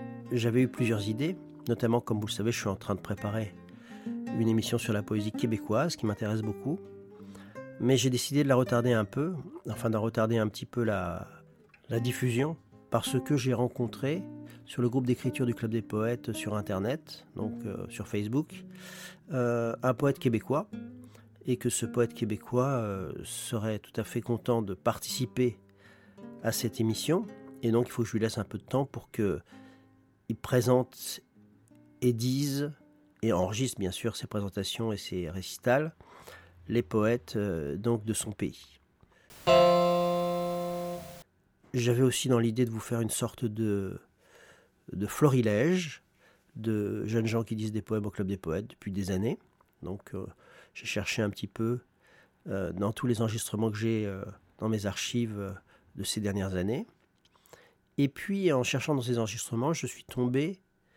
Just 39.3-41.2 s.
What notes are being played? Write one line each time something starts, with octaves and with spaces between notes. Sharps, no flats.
F3 E5